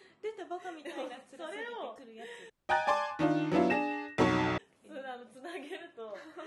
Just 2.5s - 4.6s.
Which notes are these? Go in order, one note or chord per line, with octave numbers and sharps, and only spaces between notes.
D#5 G5 G#5 A#5 F#6 A6
D5 G#5 A5 C6 D6
D#3 D4 D#4 F4
F#3 B3 D4 E4 F4
D4 G#4 A#6 E7
B1 F2 F#3 D#4 C#5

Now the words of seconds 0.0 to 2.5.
出たバカみたいな面下げてくるや